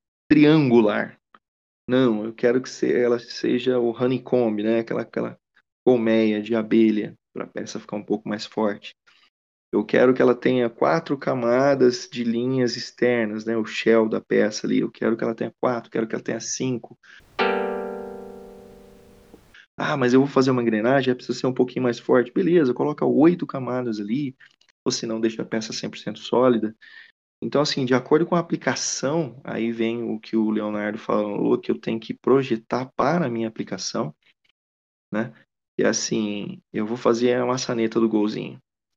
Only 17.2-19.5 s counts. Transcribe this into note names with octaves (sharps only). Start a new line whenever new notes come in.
G3 A#3 B3 G4 A4 D5